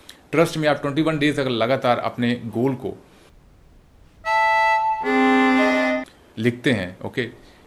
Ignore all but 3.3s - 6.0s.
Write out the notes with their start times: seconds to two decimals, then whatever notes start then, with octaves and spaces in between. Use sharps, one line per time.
4.26 E5 A5
5.05 C4 D4 G#4
5.58 D#5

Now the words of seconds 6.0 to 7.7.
लिखते हैं, ओके,